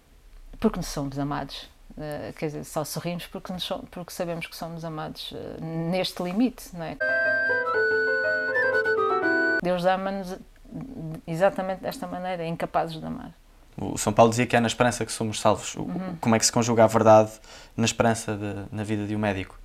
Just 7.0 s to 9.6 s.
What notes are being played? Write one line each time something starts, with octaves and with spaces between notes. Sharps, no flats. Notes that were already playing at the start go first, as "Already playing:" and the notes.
Already playing: C5 D#5 G6
E5
D#5
B4
E6
A4 F#6
A4
C5
D#5
C5
B4 A6
C5 G6
A4 F#6
A4 F#6
G4 D#6
F#4 E6
E4 F#6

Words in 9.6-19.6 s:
Deus ama-nos exatamente desta maneira, incapazes de amar. O São Paulo dizia que é na esperança que somos salvos. O- Uhum. Como é que se conjuga a verdade na esperança de- na vida de um médico?